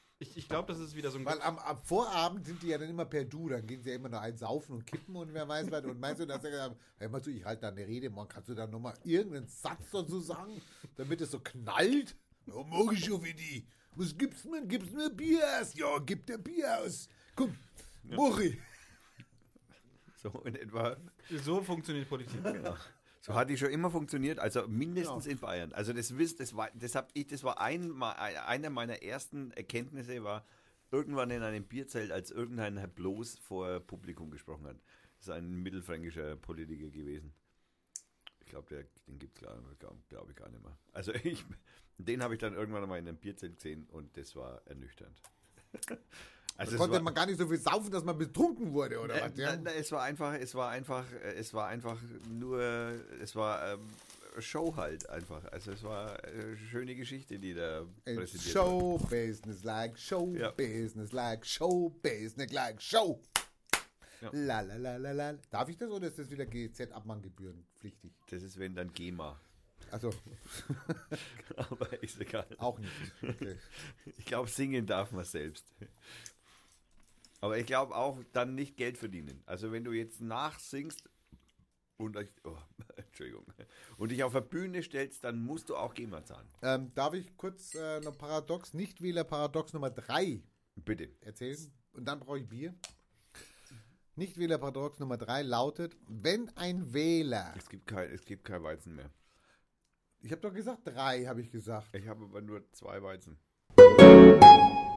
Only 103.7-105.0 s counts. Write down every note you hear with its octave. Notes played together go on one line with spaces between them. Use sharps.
B4
D#2 D#3 F#3 A3 C#4 C#5
G#5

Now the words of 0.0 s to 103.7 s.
Ich, ich glaube, das ist wieder so ein. Weil am, am Vorabend sind die ja dann immer per Du, dann gehen sie ja immer noch ein saufen und kippen und wer weiß was. Und meinst du, dass er gesagt hat, hör mal zu, ich halte da eine Rede, morgen kannst du da nochmal irgendeinen Satz dazu sagen, damit es so knallt? Ja, morgen schon für die. Was gibt's mir? Gibt's mir Bier aus? Ja, gib dir Bier aus. Komm, Mori. So in etwa. so funktioniert Politik. So hat die schon immer funktioniert, also mindestens Genau. in Bayern. Also das wisst, das war, das hab ich, das war ein, einer meiner ersten Erkenntnisse war irgendwann in einem Bierzelt, als irgendein Herr Bloß vor Publikum gesprochen hat. Das ist ein mittelfränkischer Politiker gewesen. Ich glaube, den gibt es glaube glaub ich gar nicht mehr. Also ich, den habe ich dann irgendwann mal in einem Bierzelt gesehen und das war ernüchternd. Also Da konnte war- man gar nicht so viel saufen, dass man betrunken wurde, oder äh, was? Ja? na, na, es war einfach, es war einfach, äh, es war einfach nur, es war ähm, Show halt einfach. Also es war eine schöne Geschichte, die da It's präsentiert show business like show Ja. business like show business like show. Ja. La la la la la. Darf ich das oder ist das wieder GZ-Abmanngebühren pflichtig? Das ist wenn dann GEMA. Also Aber ist egal. auch nicht. Okay. Ich glaube, singen darf man selbst. Aber ich glaube auch dann nicht Geld verdienen. Also wenn du jetzt nachsingst und euch- oh, Entschuldigung und dich auf der Bühne stellst, dann musst du auch GEMA zahlen. Ähm, darf ich kurz äh, noch Paradox, Nichtwähler-Paradox Nummer 3 Bitte. erzählen? Und dann brauche ich Bier. Nichtwähler-Paradox Nummer 3 lautet, wenn ein Wähler Es gibt kein, es gibt kein Weizen mehr. Ich habe doch gesagt, drei, habe ich gesagt. Ich habe aber nur zwei Weizen.